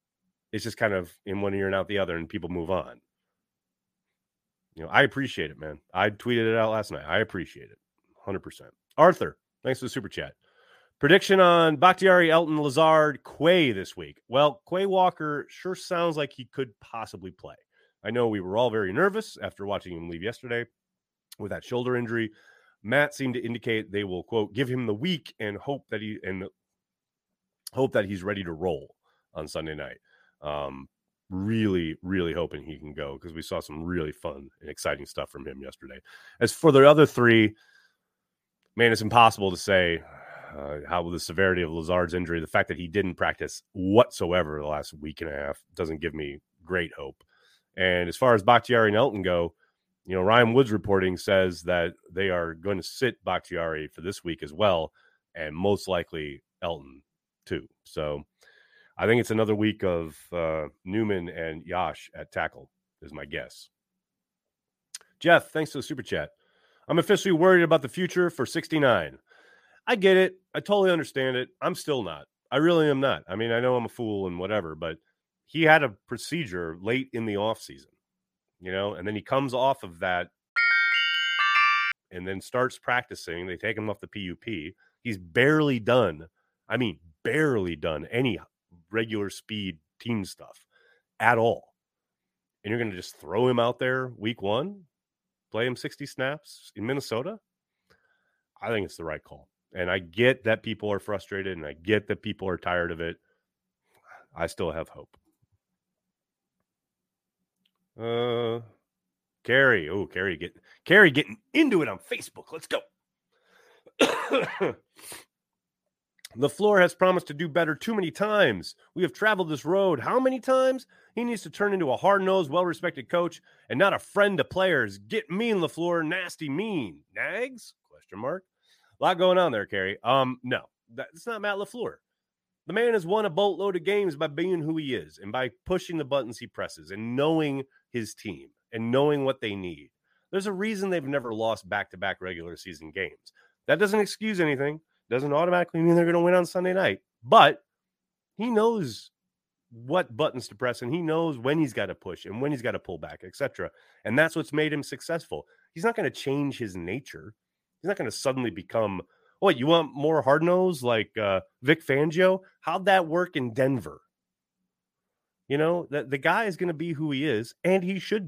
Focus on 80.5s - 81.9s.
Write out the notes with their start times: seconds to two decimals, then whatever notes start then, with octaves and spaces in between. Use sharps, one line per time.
80.56 F6 A#6 C7 C#7
80.71 G6
80.92 C7 F7 F#7
81.14 F#7
81.39 D6 G6 A6 C7
81.55 D6 A6 C7 D7 E7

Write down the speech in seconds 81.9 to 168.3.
and then starts practicing. They take him off the PUP. He's barely done. I mean, barely done any regular speed team stuff at all. And you're going to just throw him out there week one, play him 60 snaps in Minnesota? I think it's the right call. And I get that people are frustrated and I get that people are tired of it. I still have hope. Uh Carrie. Oh, Carrie get Carrie getting into it on Facebook. Let's go. LaFleur has promised to do better too many times. We have traveled this road how many times? He needs to turn into a hard-nosed, well-respected coach and not a friend to players. Get mean, LaFleur, nasty mean. Nags? Question mark. A lot going on there, Kerry. Um, no, that's not Matt LaFleur. The man has won a boatload of games by being who he is and by pushing the buttons he presses and knowing his team and knowing what they need. There's a reason they've never lost back-to-back regular season games. That doesn't excuse anything doesn't automatically mean they're going to win on Sunday night, but he knows what buttons to press and he knows when he's got to push and when he's got to pull back, etc. And that's what's made him successful. He's not going to change his nature. He's not going to suddenly become, oh, wait, you want more hard nose like uh, Vic Fangio? How'd that work in Denver? You know, the, the guy is going to be who he is, and he should